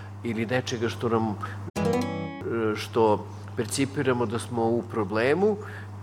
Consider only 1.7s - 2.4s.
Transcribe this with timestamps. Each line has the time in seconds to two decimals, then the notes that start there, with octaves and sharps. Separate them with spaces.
1.76 G2 E3 G#3
1.85 A#3
1.93 B3
2.01 C#4